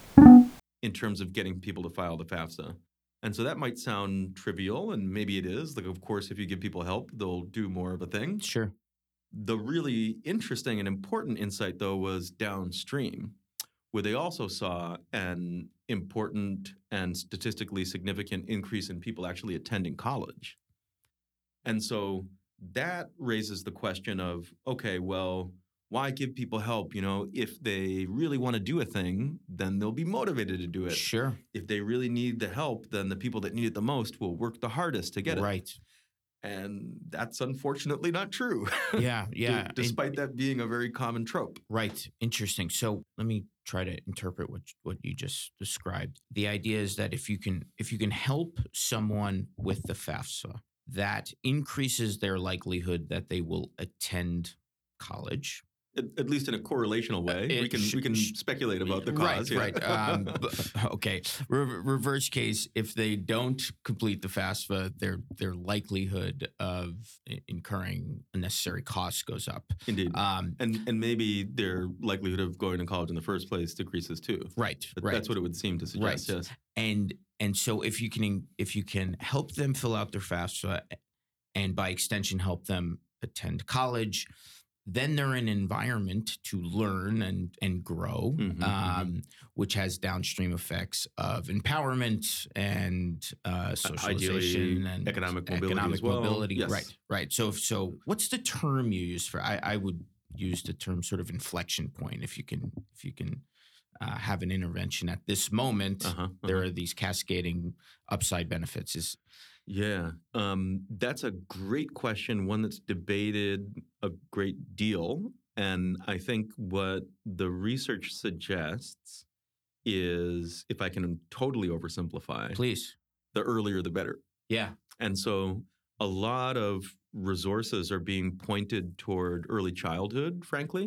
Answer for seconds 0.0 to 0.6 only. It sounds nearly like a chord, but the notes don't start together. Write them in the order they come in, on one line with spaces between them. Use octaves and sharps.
C#4 D4 B3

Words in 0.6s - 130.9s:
in terms of getting people to file the FAFSA. And so that might sound trivial, and maybe it is. Like, of course, if you give people help, they'll do more of a thing. Sure. The really interesting and important insight, though, was downstream, where they also saw an important and statistically significant increase in people actually attending college. And so that raises the question of okay, well, why give people help? You know, if they really want to do a thing, then they'll be motivated to do it. Sure. If they really need the help, then the people that need it the most will work the hardest to get it. Right. And that's unfortunately not true. Yeah. Yeah. Despite that being a very common trope. Right. Interesting. So let me try to interpret what what you just described. The idea is that if you can if you can help someone with the FAFSA, that increases their likelihood that they will attend college. At, at least in a correlational way. It we can sh- we can sh- speculate about the cause. Right, yeah. right. Um, but- okay. Re- reverse case: if they don't complete the FAFSA, their their likelihood of incurring unnecessary costs goes up. Indeed. Um, and and maybe their likelihood of going to college in the first place decreases too. right, That- right. That's what it would seem to suggest. Right. Yes. and and so if you can if you can help them fill out their FAFSA and by extension help them attend college, then they're in an environment to learn and and grow, Mhm, um, which has downstream effects of empowerment and uh, socialization Ideally, and economic mobility economic well. mobility. Yes. Right, right. So so what's the term you use for? I, I would use the term sort of inflection point if you can if you can. Uh, have an intervention at this moment Uh-huh, uh-huh. there are these cascading upside benefits. Is Yeah, um, that's a great question, one that's debated a great deal. And I think what the research suggests is, if I can totally oversimplify, please, the earlier the better. yeah, And so a lot of resources are being pointed toward early childhood, frankly.